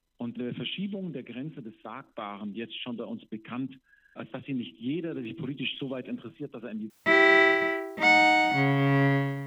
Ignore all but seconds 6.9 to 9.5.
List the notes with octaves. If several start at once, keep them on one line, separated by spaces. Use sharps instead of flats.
E4 G4
D#4 F#5
C#3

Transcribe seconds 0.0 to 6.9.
und der Verschiebung der Grenze des Sagbaren jetzt schon bei uns bekannt, als dass sie nicht jeder, der sich politisch so weit interessiert, dass er in die